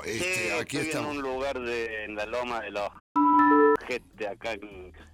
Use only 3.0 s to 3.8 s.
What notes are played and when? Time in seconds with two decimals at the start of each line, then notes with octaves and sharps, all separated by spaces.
3.16 D4 B5 E6
3.33 D4
3.39 E6 A6
3.51 A4